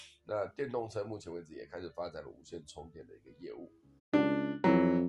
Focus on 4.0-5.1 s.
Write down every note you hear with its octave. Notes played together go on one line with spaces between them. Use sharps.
C#2 D4
F2 E3 F#3